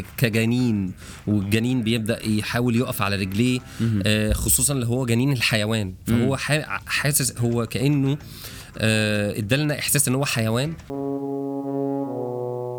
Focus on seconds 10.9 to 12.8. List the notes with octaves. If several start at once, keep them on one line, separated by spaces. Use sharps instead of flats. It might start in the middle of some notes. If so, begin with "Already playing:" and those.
Already playing: C#3
C#3
C#3
B2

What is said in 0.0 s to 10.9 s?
كجنين والجنين بيبدأ يحاول يقف على رجليه آه، خصوصا اللي هو جنين الحيوان. فهو حاسس هو كأنه آه، ادالنا إحساس إن هو حيوان